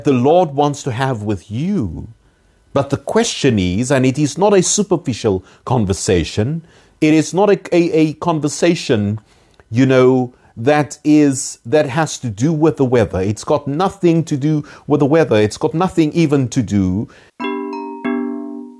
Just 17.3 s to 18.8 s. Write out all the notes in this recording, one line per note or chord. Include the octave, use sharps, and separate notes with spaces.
B3 D4 G4 B5
A#5
B3 D4 G4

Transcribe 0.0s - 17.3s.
the Lord wants to have with you. But the question is, and it is not a superficial conversation, it is not a, a, a conversation, you know, that is that has to do with the weather. It's got nothing to do with the weather. It's got nothing even to do